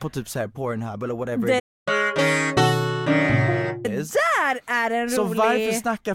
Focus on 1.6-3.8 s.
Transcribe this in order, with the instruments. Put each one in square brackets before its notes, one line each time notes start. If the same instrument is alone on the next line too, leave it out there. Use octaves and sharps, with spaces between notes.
[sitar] G#3 [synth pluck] C#5 C#6 F6
[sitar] D#3 C#4
[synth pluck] B2 D#3 [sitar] F#4 A4
[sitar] F#2 D#3 [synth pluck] C#4 D4 D5
[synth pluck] A2 C3
F4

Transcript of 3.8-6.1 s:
it is. där är en Så rolig... varför snackar